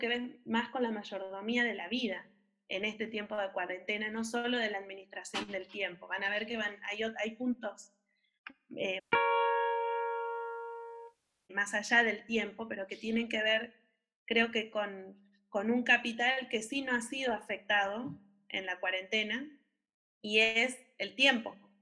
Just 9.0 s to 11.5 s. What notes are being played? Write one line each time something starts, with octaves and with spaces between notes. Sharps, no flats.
A#4 C#5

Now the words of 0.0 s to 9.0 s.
que ver más con la mayordomía de la vida en este tiempo de cuarentena, no solo de la administración del tiempo. Van a ver que van, hay, hay puntos eh,